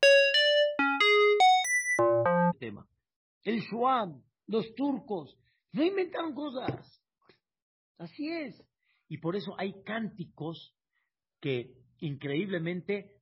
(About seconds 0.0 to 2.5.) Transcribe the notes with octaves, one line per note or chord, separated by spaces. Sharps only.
C#5
D5
C#4
G#4
F#5
B6
A#2
F3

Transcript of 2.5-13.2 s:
tema. El Shuam, los turcos, no inventaron cosas. Así es. Y por eso hay cánticos que increíblemente